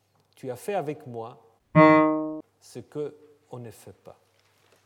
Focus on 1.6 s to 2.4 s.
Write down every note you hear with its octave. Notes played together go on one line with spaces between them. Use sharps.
D#3